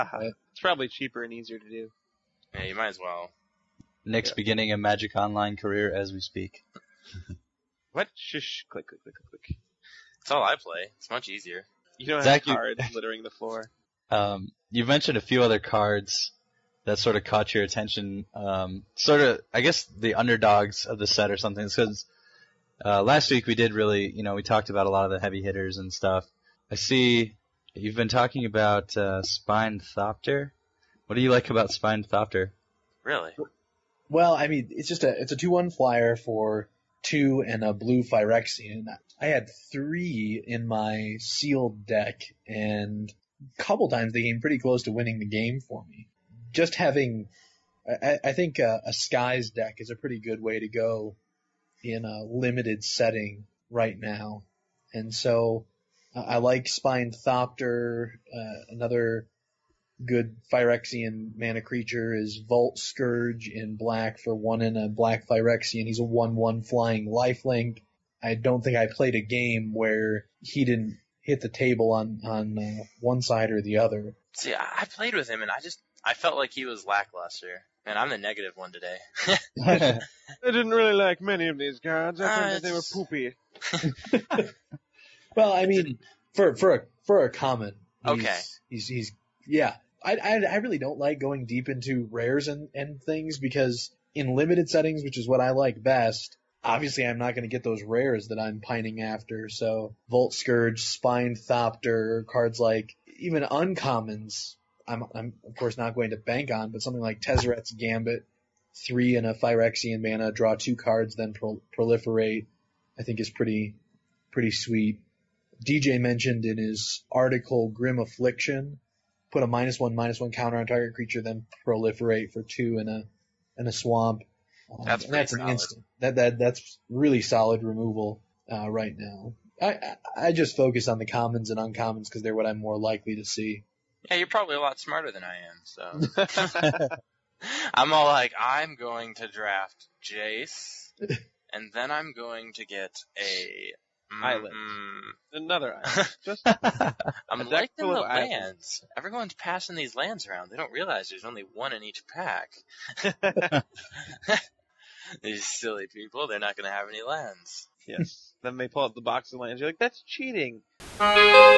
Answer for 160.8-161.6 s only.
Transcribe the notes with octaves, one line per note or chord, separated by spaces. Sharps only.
G#3
G#4
C5